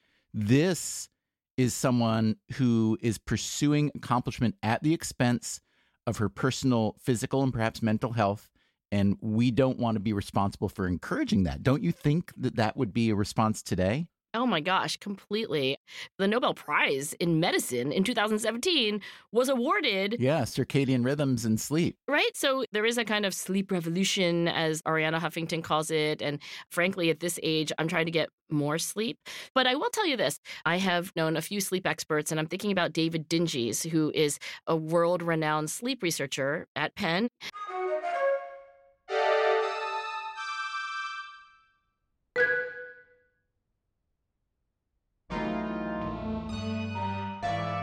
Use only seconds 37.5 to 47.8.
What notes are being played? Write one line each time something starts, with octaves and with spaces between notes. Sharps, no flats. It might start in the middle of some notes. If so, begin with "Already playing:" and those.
D#6
F#4
D#5
F5
C#5
G4 A4 D5 D#5 F5 F#5
A5 D#6 E6
D6 E6 G6
B4 F#6 G#6
B1 E3 F#3 A3 D#4 F4
A#1 E2 A3
G2 D#6 F#6
G3 A#5
G#2 E3 D5 E5 F5 C#6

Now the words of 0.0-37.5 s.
This is someone who is pursuing accomplishment at the expense of her personal physical and perhaps mental health. And we don't want to be responsible for encouraging that. Don't you think that that would be a response today? Oh my gosh, completely. The Nobel Prize in Medicine in 2017 was awarded. Yeah, circadian rhythms and sleep. Right? So there is a kind of sleep revolution, as Arianna Huffington calls it. And frankly, at this age, I'm trying to get more sleep. But I will tell you this I have known a few sleep experts, and I'm thinking about David Dinges, who is a world renowned sleep researcher at Penn.